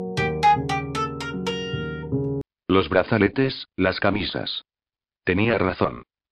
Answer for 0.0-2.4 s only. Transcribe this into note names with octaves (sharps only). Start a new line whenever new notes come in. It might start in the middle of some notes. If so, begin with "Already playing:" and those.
Already playing: F#3 A#3
D#2 G4
G#4
C#3
G4
A#3 A4
A#4
F#3
A#4
D#2
C#3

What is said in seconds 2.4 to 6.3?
Los brazaletes, las camisas. Tenía razón.